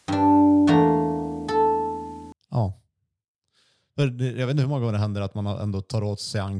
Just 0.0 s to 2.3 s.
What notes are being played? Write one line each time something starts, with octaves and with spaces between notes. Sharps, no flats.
G2 D4
E2 A3 A#3 A#4 A#5
A4